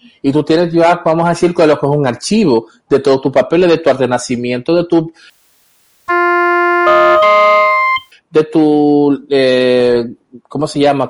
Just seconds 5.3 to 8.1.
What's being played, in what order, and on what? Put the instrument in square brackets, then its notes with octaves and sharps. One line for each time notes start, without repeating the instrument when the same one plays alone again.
[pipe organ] F4
[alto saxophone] D#5
[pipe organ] C6